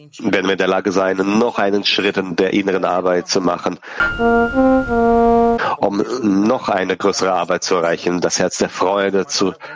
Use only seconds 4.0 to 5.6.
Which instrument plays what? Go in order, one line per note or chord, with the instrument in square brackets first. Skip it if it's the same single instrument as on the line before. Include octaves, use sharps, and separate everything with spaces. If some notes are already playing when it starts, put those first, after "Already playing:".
Already playing: [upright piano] F6
[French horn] A#3
C4
A#3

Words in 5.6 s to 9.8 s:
um noch eine größere Arbeit zu erreichen, das Herz der Freude zu